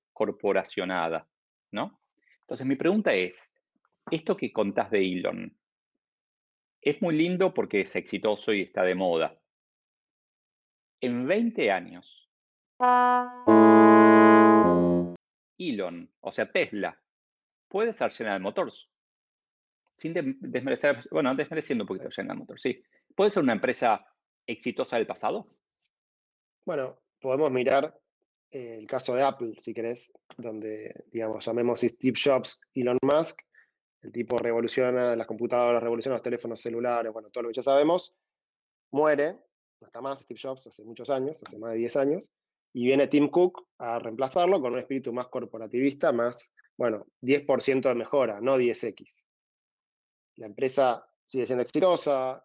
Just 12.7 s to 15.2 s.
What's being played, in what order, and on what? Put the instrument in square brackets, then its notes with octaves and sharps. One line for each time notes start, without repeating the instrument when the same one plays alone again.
[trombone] B3
[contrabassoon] A2 [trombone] G#3
[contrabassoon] F2